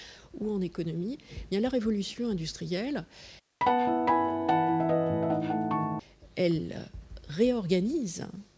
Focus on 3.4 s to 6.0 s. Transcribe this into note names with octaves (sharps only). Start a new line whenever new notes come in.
B5
B3 F#5 A5
E4
E4 G#5 B5
E4
E3 F#5 A5
E3
E5
E3 B4 D#5
A2
E5
D#4 D#5 F#5
A3 F#5 A5
D#3 A5 C#6